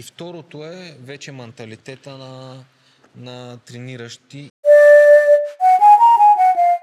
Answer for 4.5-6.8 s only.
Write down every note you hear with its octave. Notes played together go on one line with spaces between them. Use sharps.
D5
F#5
G#5
A#5
G#5
F#5
F5